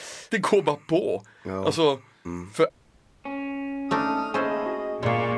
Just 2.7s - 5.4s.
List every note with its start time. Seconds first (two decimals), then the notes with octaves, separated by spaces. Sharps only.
3.25 C#4
3.91 A3 D4 D#4 D#6 F6
4.34 D#2 C#4 E4 G#4 A4 C5 D#5 G#5
4.66 F#4
5.03 A#2 G#3 A#3 D5 C#6